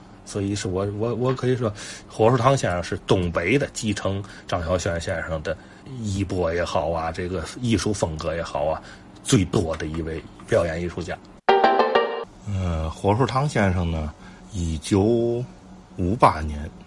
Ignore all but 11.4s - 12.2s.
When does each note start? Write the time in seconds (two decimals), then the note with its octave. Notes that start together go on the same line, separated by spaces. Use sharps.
11.49 G4 A#4
11.64 C4 E4
11.79 A4 C5
11.95 A#4 D5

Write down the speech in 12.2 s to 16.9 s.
呃，火树堂先生呢，一九五八年，